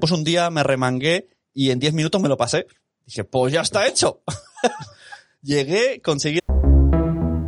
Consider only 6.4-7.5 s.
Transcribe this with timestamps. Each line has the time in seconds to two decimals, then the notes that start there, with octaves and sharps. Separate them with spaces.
6.49 C2
6.63 C#2
6.93 E3
7.21 E2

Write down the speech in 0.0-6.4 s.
puse un día, me remangué y en 10 minutos me lo pasé. Dije, pues ya está hecho. Llegué, conseguí